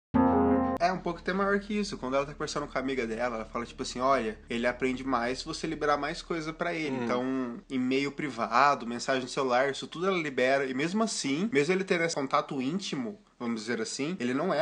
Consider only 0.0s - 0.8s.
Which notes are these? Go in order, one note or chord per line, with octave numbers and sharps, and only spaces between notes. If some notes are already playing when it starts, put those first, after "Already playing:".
F2 A#3 C4
G#3
C4